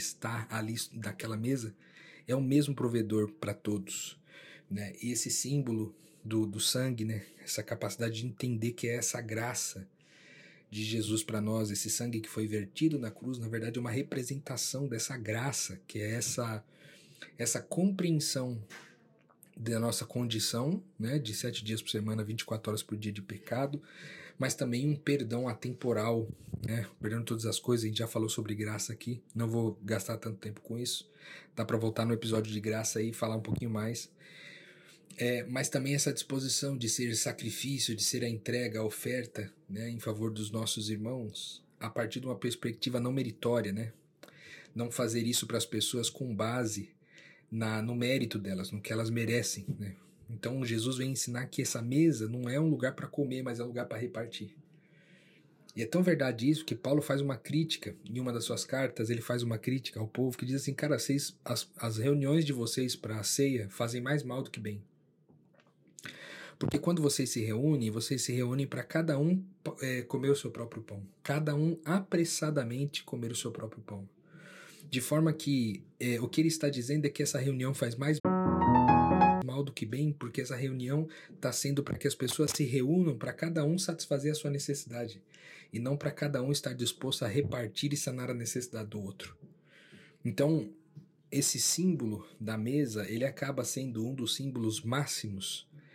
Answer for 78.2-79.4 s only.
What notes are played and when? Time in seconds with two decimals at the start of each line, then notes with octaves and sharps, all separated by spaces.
78.25 F#3
78.45 E2
78.61 A#5
78.67 B2
78.75 A5
78.88 E2 G#5
79.11 F#3
79.21 G#5